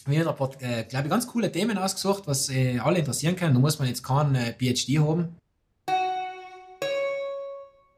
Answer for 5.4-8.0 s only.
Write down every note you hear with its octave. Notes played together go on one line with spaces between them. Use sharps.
F#4
C#5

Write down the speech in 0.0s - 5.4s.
Wir haben, äh, glaube ich, ganz coole Themen ausgesucht, was äh, alle interessieren können. Da muss man jetzt keinen äh, PhD haben.